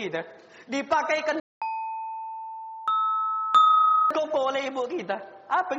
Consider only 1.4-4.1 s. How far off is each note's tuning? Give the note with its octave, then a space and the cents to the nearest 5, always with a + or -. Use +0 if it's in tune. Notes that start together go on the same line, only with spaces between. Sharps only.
A5 +20
E6 -30
D#6 +30